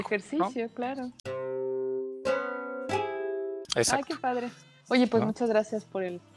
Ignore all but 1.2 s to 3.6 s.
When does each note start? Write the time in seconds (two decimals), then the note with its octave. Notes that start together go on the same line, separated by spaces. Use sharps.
1.25 C3
2.25 B3 C#4 C5
2.89 E4 G4 G#4